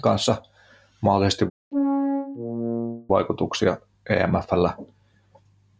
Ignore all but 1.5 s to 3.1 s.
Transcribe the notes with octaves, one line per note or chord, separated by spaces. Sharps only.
C#4
A#2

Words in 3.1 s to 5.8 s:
vaikutuksia EMFllä.